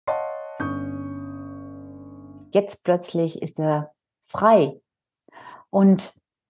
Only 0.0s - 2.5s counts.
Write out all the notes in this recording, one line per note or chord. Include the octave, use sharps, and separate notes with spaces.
C#5 D#5 F5 F#5 A5 C6
G1 C#4 C#6 D#6 G6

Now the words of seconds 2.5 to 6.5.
Jetzt plötzlich ist er frei. Und